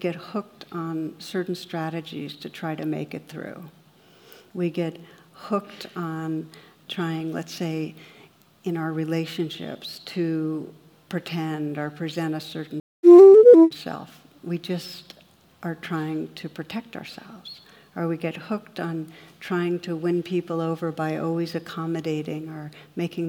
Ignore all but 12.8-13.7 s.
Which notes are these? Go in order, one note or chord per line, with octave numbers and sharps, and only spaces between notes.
F4
G4
A4
B4
E4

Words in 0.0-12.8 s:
get hooked on certain strategies to try to make it through. We get hooked on trying, let's say, in our relationships to pretend or present a certain